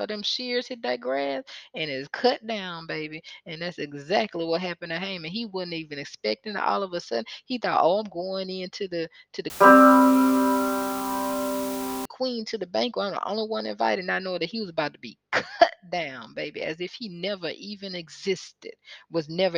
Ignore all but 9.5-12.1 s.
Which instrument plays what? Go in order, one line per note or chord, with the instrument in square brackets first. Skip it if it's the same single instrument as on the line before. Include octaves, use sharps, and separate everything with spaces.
[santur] G3 C4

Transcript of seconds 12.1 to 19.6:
queen to the banquet. I'm the only one invited." Not knowing that he was about to be cut down, baby, as if he never even existed, was never